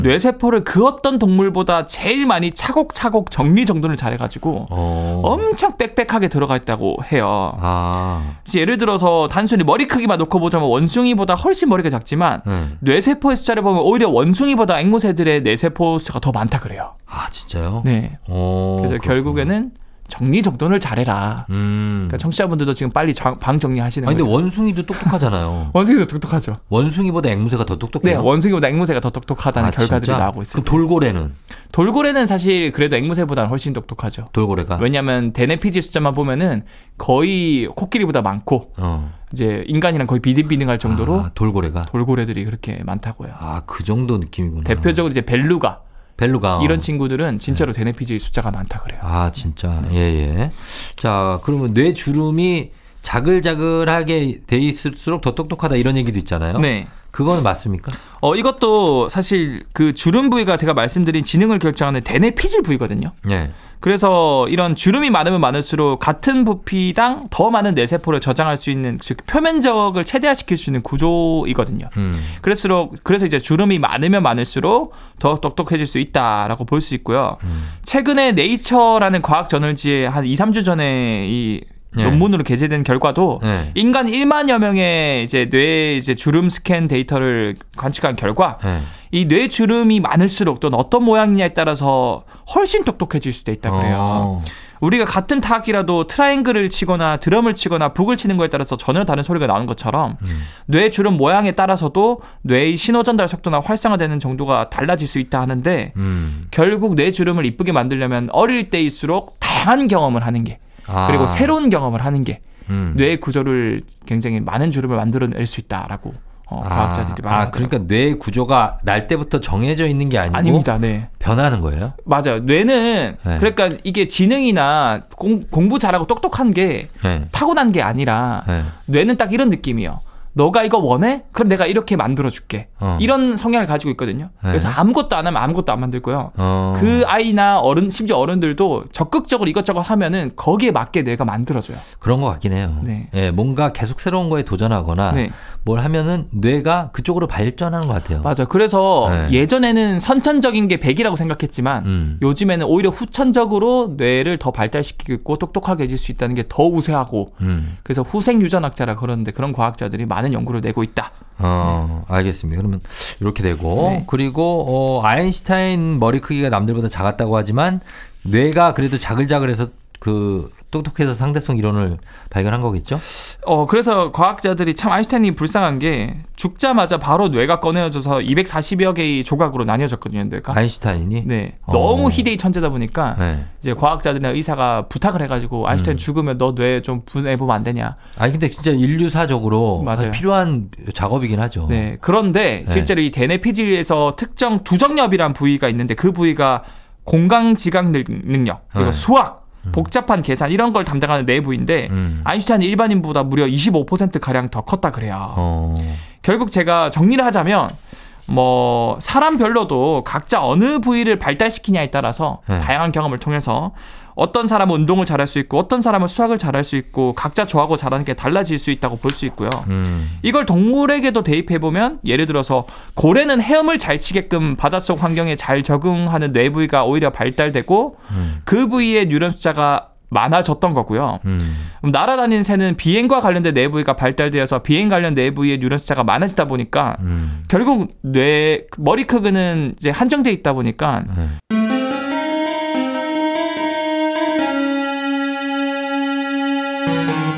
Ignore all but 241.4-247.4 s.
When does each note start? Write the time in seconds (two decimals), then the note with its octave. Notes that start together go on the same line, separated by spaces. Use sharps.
241.51 A3
241.70 C4
241.91 C#4
242.11 D#4
242.33 D#4
242.46 E4
242.54 D#4
242.75 C4
242.94 D#4
243.15 D#4
243.35 E4
243.56 D#4
244.16 E4
244.28 D#4
244.39 C#4
246.87 E3
247.08 D#3